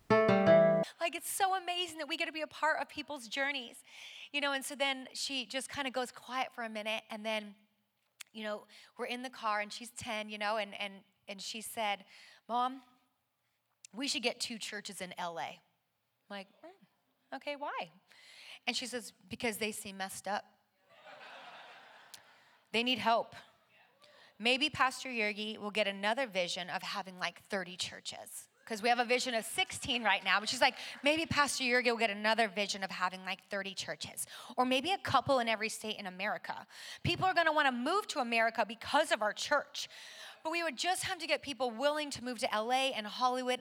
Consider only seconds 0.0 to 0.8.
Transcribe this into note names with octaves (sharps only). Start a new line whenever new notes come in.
A3 A4
G3 G4
E3 E4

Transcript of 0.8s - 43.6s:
Like it's so amazing that we get to be a part of people's journeys, you know. And so then she just kind of goes quiet for a minute, and then, you know, we're in the car, and she's 10, you know, and and and she said, Mom, we should get two churches in LA. I'm like, mm, okay, why? And she says, Because they seem messed up. they need help. Maybe Pastor Yergi will get another vision of having like 30 churches. Because we have a vision of 16 right now, but she's like, maybe Pastor Yergi will get another vision of having like 30 churches, or maybe a couple in every state in America. People are gonna wanna move to America because of our church. But we would just have to get people willing to move to LA and Hollywood,